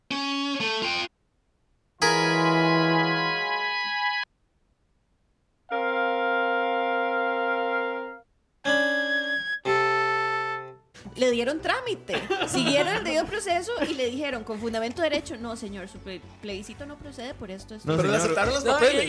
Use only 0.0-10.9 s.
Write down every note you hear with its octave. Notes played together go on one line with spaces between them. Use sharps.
C#4
A3
F4 G5
E3 F#3 G#3 F4 G#4 A#4 G#5 B5
C4 A#4 F5
C#4 D4 B5 G#6
C3 A4